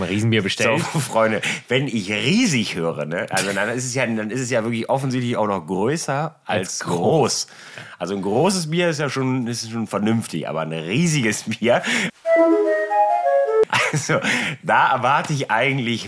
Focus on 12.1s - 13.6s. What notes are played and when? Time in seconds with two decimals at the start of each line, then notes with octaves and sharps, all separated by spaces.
12.26 E5
12.37 E4
12.51 G#4
12.65 D#5
12.90 G#5
13.09 F5
13.24 C#5
13.47 A4